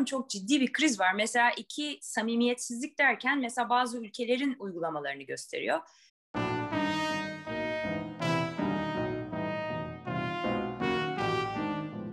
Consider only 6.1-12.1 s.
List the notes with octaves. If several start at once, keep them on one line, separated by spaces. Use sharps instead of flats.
A#1 A2 F#3 D4
G#1 G2 D3 D#4
G#1 G2 D3
B1 A2 F#3 A#3 D#4
A#1 G#2 E3
E2 C3 E3 E4
E1 D#2 D3 G3 D#4
B1 A2 F#3
A2 E3 G3 D#4
F1 E2 B2 F#3
E2 C3 D#3 G3 F4
B1 B2 G#3 C4 D#4
D#2 C#3 F#3 A#3 F#4
A1 A2 F#3 G4
G#1 G#2 D#3 G#3 D4
A2 F3 G#3 B3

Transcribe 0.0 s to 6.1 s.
Çok ciddi bir kriz var. Mesela iki samimiyetsizlik derken mesela bazı ülkelerin uygulamalarını gösteriyor.